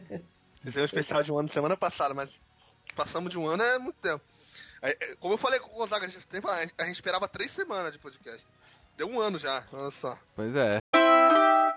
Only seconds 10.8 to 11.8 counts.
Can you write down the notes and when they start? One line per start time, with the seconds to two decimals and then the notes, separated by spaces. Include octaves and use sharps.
10.93 C4 E4 E5
11.30 D#4
11.35 G4